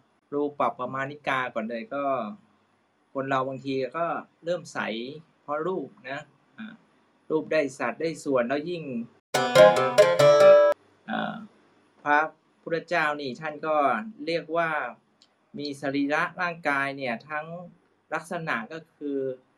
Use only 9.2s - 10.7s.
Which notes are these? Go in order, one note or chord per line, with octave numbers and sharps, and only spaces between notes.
C3 B3
F3 G#3
C3
G#3
F3
D3 E4
G3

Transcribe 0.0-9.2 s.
รูปปรับประมาณิกาก่อนเลยก็คนเราบางทีก็เริ่มใสเพราะรูปนะอ่ารูปได้สัตว์ได้ส่วนแล้วยิ่ง